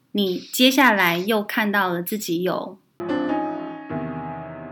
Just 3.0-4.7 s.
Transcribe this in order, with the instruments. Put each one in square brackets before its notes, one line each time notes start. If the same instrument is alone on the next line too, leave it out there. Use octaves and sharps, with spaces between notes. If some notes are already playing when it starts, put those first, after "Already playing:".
Already playing: [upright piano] A1 G#2 F3
C4 D4
C#4 D#4
E2 C3 D#3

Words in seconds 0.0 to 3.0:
你接下来又看到了自己有